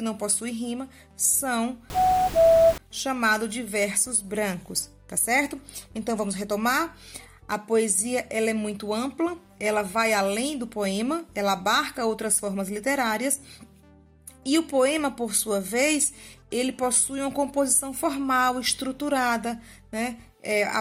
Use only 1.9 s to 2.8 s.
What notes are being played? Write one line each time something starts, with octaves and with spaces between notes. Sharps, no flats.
F#5
E5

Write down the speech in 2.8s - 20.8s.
chamados de versos brancos, tá certo? Então vamos retomar. A poesia ela é muito ampla, ela vai além do poema, ela abarca outras formas literárias. E o poema, por sua vez, ele possui uma composição formal, estruturada, né? É, a